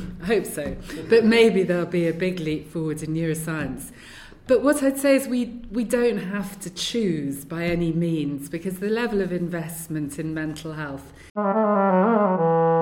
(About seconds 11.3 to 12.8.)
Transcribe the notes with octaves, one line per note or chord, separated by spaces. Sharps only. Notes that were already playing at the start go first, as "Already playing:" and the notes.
G#3
G3
A3
G#3
G3
F#3
A#3
G#3
F#3
E3